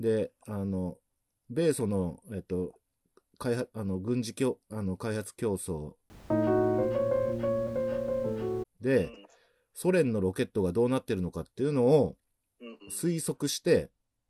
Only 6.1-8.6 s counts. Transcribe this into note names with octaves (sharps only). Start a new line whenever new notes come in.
A2 D#4
F#4
A#2 C5
C#5
C5
A#2
C#5
C#5
A#2 C5
C#5
C5
A2 A4
F#4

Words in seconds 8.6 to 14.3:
で、ソ連のロケットがどうなってるのかっていうのを推測して、